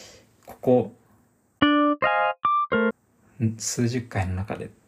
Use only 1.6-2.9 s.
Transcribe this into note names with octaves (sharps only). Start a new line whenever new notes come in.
D4 D5
C5 D#5 F5 G#5
D6
A3 A#4 C5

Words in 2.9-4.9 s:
数十回の中で